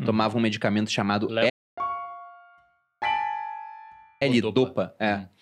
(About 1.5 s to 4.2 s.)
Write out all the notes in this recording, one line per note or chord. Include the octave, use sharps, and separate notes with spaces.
F5 C#6
G#5 A5 B6 D7 F#7